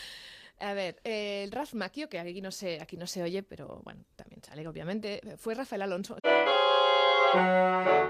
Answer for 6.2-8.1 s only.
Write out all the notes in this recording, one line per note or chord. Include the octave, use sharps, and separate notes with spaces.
F#3 D4 E4 B4
G4 G#4 C5 C#5 F5
F#3
E2 D3 F#3